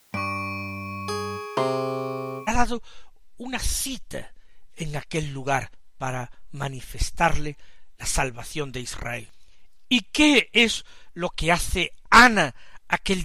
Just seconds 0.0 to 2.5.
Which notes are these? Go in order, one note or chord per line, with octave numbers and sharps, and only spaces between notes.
G2 C#6 D7
G#4
C3 G#4 A#5 C6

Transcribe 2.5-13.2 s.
ha dado una cita en aquel lugar para manifestarle la salvación de Israel. ¿Y qué es lo que hace Ana aquel